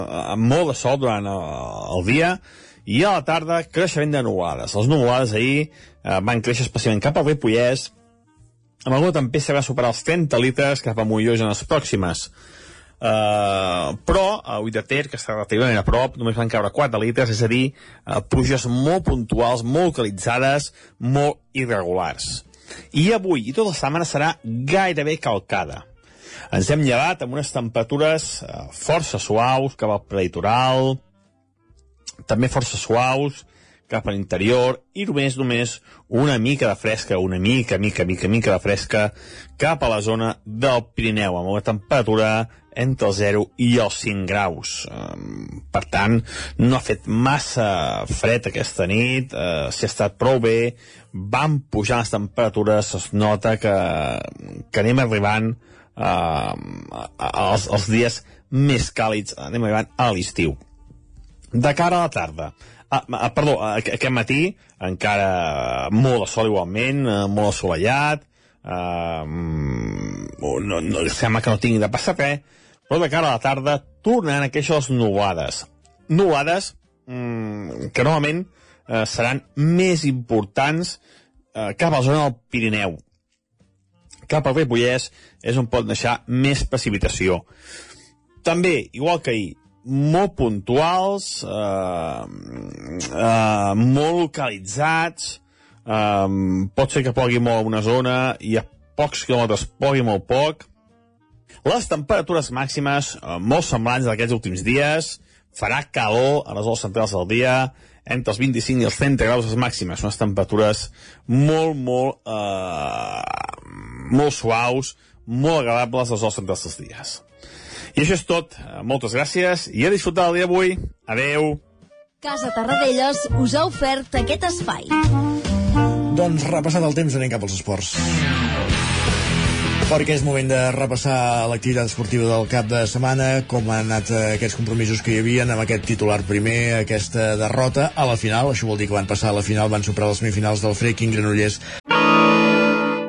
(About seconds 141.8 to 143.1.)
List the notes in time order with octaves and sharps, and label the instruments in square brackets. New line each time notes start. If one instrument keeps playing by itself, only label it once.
[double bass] E3 A3 [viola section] D4 [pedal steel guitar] A#4 C#5 D#5 [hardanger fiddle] B4